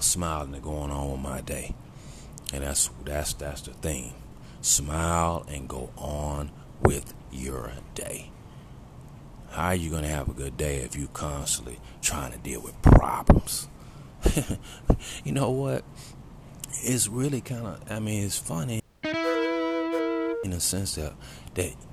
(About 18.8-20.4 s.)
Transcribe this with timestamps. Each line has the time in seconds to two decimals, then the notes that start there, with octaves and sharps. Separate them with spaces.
19.05 D#4
19.14 E4
19.24 B4
19.34 A#4
19.44 B4
19.92 B4
19.98 A#4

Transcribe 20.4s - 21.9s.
in the sense that that